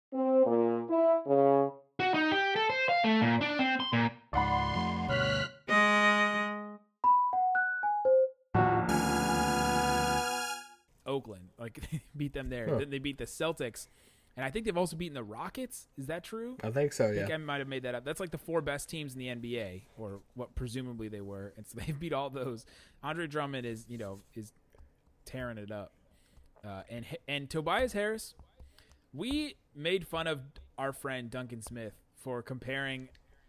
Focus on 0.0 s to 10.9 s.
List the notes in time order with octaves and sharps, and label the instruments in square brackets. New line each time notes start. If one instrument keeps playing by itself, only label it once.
[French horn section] C4
A#2
E4
C#3
[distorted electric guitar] F#4
D#4
G4
A4
C5
F5
A3
A#2
D4
C4
C6
A#2
[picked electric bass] C#2 G#2 [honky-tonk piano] D5 F#5 B5 [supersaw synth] C6
[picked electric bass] F2 F3 A3
[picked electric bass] D2 G2 B2 [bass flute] C#5 [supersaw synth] F6 F#6 B6
[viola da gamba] G#3 D#5
[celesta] B5
F#5
F#6
G#5
C5
[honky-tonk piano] A#1 D#2 [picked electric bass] A2 [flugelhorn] F#4
[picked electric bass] D2 A3 C#4 [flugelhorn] B3 [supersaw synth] G#5 F6